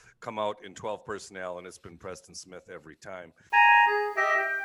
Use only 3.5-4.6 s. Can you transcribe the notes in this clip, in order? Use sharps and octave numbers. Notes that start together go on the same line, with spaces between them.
G#5 A#5
G#4
G4 D#5 E5
G5